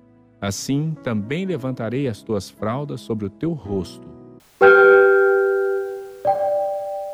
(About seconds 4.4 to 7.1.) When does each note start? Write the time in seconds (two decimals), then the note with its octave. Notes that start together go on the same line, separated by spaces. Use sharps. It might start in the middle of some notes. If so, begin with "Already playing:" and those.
4.61 G4 B4 G5 F6 G6
6.25 D5 G5